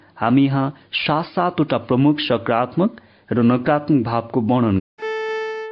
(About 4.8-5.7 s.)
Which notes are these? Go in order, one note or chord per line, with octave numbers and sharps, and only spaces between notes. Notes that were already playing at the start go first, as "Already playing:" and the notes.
A4